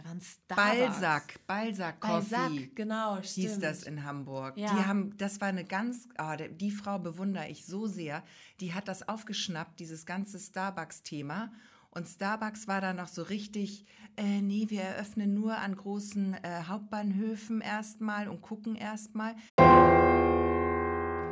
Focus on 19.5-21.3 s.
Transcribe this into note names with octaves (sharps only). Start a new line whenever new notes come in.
E2 F4 C5 G5